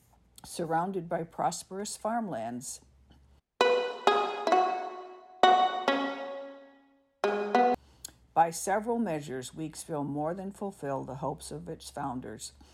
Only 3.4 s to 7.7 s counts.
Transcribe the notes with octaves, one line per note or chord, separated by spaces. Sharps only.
B4
G#4
E4
F#4
F#4
C#4
G#3
B3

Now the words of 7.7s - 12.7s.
By several measures, Weeksville more than fulfilled the hopes of its founders.